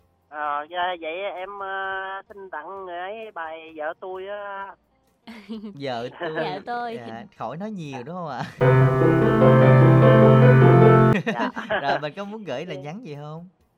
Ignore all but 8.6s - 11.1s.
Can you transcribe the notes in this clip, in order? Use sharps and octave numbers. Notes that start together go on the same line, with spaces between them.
C3 B4
C3
E3
A3
C3 C5
C3 D5
E3
A3 C5
C3 A4
C3 B4
F3 A4
A3 A4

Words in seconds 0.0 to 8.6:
Ờ, dạ, vậy em ờ, xin tặng người ấy bài vợ tôi á Vợ tôi. Vợ tôi. Dạ, khỏi nói nhiều đúng không ạ?